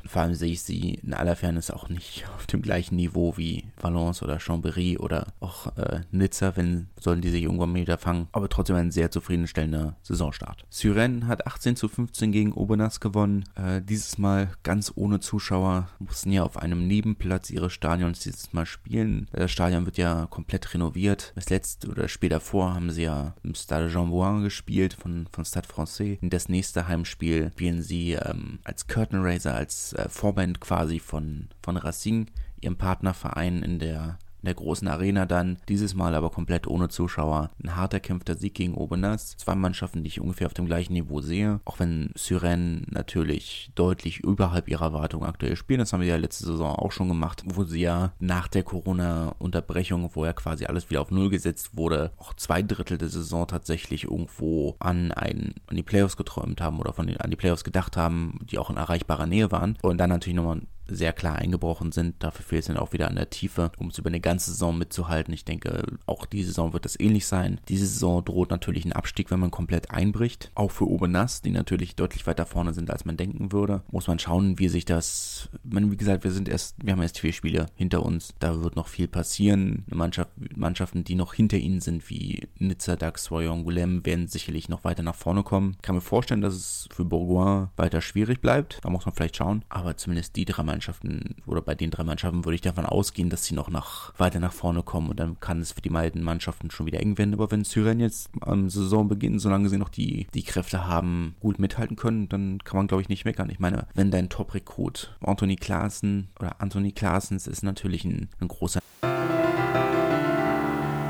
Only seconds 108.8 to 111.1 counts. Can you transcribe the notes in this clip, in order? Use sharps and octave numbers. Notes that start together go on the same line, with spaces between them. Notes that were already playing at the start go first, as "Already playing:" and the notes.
C3 F4
F4
E3
E4
C2
F4
C2 G4
C3 G4
E3 F4
D3 E4
F4
A3
G4
D2
D2
D3